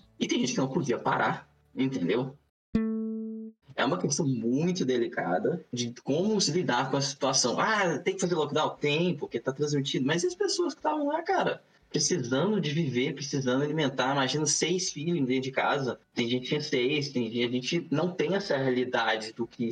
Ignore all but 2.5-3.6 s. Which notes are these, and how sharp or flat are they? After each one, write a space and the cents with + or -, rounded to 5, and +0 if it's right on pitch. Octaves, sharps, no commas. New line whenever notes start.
A3 +10